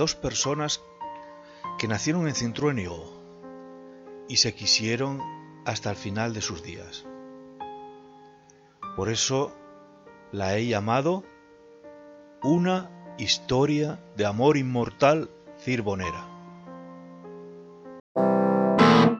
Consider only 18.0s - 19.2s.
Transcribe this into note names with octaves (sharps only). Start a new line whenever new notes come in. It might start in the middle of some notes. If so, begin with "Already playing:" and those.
C3 E3 G3
E2 B2 A3 A#3 C6 E6